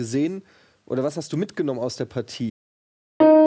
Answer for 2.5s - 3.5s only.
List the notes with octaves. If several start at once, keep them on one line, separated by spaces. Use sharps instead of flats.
D#4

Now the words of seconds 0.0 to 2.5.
gesehen oder was hast du mitgenommen aus der Partie?